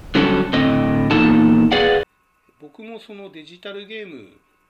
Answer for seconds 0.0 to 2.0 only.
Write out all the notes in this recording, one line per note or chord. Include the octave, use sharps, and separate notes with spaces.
D3 F#3 G3 C#4 F#4 A4
A2 D3 C4 D#5
E2 A#2 A#3 D#4 A4 A5
G#4 B4 D5 F5 F#5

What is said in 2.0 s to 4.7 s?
僕もそのデジタルゲームっ